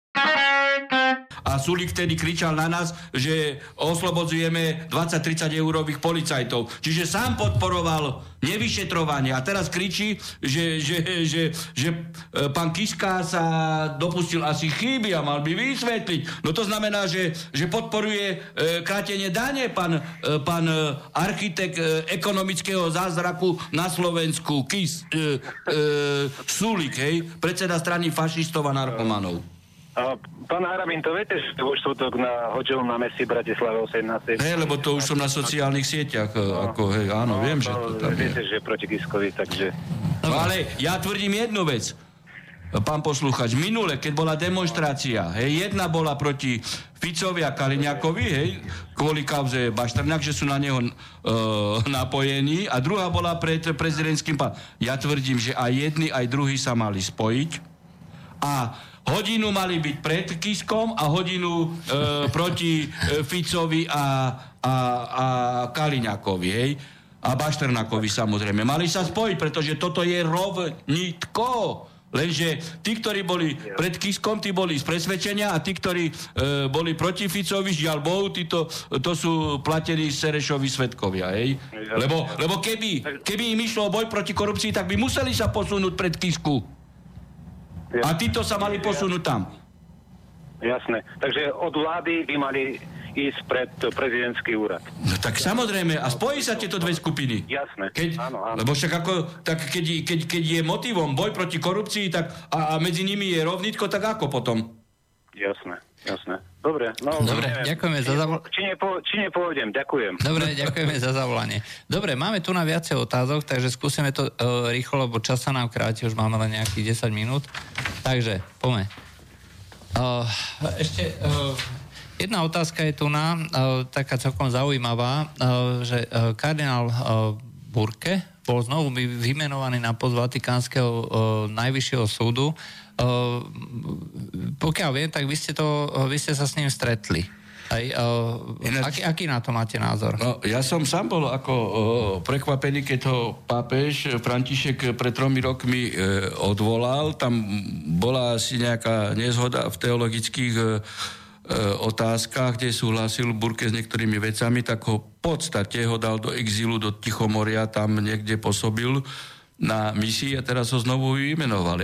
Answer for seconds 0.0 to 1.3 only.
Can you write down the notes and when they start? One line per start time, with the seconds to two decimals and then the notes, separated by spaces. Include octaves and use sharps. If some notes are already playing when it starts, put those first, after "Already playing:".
0.17 C#4
0.26 D#4
0.36 C#4
0.92 C4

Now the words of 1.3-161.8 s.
A Sulík vtedy kričal na nás, že oslobodzujeme 20-30 eurových policajtov. Čiže sám podporoval nevyšetrovanie. A teraz kričí, že, že, že, že e, pán Kiska sa dopustil asi chyby a mal by vysvetliť. No to to znamená, že, že podporuje e, krátenie dane pán, e, pán e, architekt e, ekonomického zázraku na Slovensku, KIS, e, e, Sulik, hej, predseda strany fašistov a narkomanov. A, pán Harabin, to viete, že vo štvrtok na Hoďovom na mesi Bratislave 18. Hej, lebo to už som na sociálnych sieťach, e, no, ako, hej, áno, no, viem, že to tam viete, je. že proti Kiskovi, takže... No, ale ja tvrdím jednu vec pán posluchač, minule, keď bola demonstrácia, hej, jedna bola proti Ficovi a Kaliňakovi, hej, kvôli kauze Baštrňák, že sú na neho e, napojení, a druhá bola pred prezidentským pán. Ja tvrdím, že aj jedni, aj druhý sa mali spojiť a hodinu mali byť pred Kiskom a hodinu e, proti e, Ficovi a, a, a Kaliňakovi, hej a Bašternakovi samozrejme. Mali sa spojiť, pretože toto je rovnitko. Lenže tí, ktorí boli pred Kiskom, tí boli z presvedčenia a tí, ktorí e, boli proti Ficovi, žiaľ Bohu, títo, to sú platení Serešovi svetkovia. Hej? Lebo, lebo keby, keby im išlo boj proti korupcii, tak by museli sa posunúť pred Kisku. A títo sa mali posunúť tam. Jasné. Takže od vlády by mali ísť pred prezidentský úrad. No tak samozrejme, a spojí sa tieto dve skupiny. Jasné. Keď, áno, áno. Lebo však ako, tak keď, keď, keď je motivom boj proti korupcii, tak a, a medzi nimi je rovnitko, tak ako potom? Jasné, jasné. Dobre, no, Dobre, neviem. ďakujeme či za zavolanie. Či, nepo, či nepôjdem, ďakujem. Dobre, ďakujeme za zavolanie. Dobre, máme tu na viacej otázok, takže skúsime to uh, rýchlo, lebo čas sa nám kráti, už máme len nejakých 10 minút. Takže, poďme. Uh, ešte uh, Jedna otázka je tu na, uh, taká celkom zaujímavá, uh, že uh, kardinál Burke bol znovu vymenovaný na post Vatikánskeho najvyššieho súdu. Pokiaľ viem, tak vy ste, to, vy ste sa s ním stretli. Aj, uh, Ináč, aký, aký na to máte názor? No, ja som sám bol ako uh, prekvapený, keď ho pápež František pred tromi rokmi uh, odvolal. Tam bola asi nejaká nezhoda v teologických uh, otázkach, kde súhlasil Burke s niektorými vecami, tak ho v podstate ho dal do exílu, do Tichomoria, tam niekde pôsobil na misii a teraz ho znovu vymenoval.